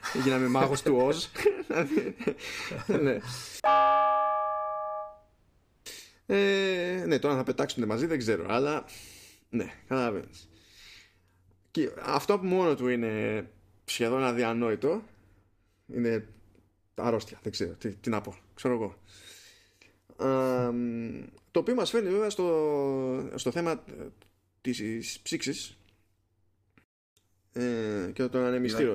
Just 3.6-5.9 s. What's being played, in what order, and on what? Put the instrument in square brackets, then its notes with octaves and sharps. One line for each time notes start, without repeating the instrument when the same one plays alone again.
[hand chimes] D#5 G#5 D6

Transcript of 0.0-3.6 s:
γίναμε μάγος του Oz. Ναι.